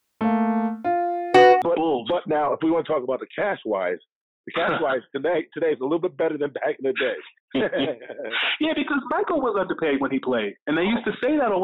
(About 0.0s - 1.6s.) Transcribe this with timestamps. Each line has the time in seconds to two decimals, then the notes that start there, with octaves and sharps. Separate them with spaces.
0.21 A3 A#3
0.84 F4
1.34 F#4 B4 C#7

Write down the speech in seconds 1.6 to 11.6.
But, but now, if we want to talk about the cash wise, the cash wise today today is a little bit better than back in the day. Yeah, because Michael was underpaid when he played, and they used to say that all